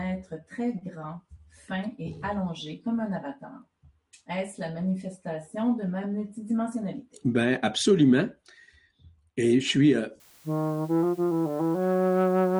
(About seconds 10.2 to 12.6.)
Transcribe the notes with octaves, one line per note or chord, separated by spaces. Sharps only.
D#3
E3
F3
F3
E3
D3
E3
F#3